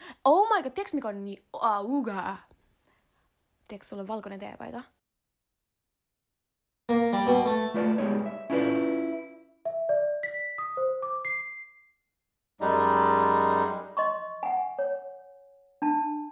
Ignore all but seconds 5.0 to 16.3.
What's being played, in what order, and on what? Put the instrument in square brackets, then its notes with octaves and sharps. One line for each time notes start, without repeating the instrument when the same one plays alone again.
[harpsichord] A#3
G3
B2
A3
[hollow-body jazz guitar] A3 F4 B4 D5 D#5 A5
G3 G#3 B3 D#4 C#5
E5
C#4 E4 F4 B4 D5
[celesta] E5
D5
B6
D#6
C5
D6
C7
[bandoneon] F#2 G3 G#3 D#4
[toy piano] D#5 C6 C#6
F#5 G#5
C#5
D4 A5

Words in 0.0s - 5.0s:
Oh my god, tiiäks mikä on niin auga? Tiiäks sulla on valkoinen teepaita